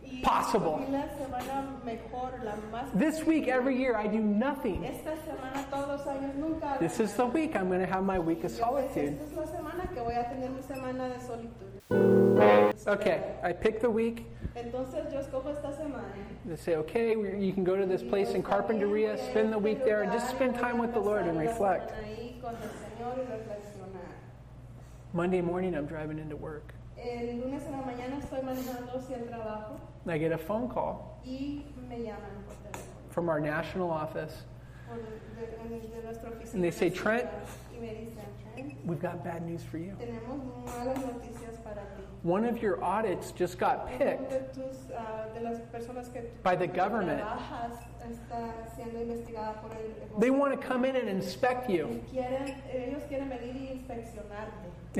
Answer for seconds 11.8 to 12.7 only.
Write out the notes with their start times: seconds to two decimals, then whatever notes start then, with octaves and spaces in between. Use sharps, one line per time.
11.91 A#2 D3 G3 A4 B4
12.36 G#2 B4 D5